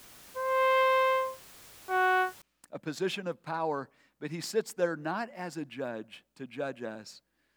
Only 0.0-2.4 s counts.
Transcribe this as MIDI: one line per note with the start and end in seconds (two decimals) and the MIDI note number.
0.37 1.33 72
1.90 2.26 66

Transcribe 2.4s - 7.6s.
a position of power, but he sits there not as a judge to judge us,